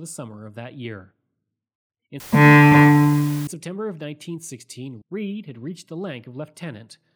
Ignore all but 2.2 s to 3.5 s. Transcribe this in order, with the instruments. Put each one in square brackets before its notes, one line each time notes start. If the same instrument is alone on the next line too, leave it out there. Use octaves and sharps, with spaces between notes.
[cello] D3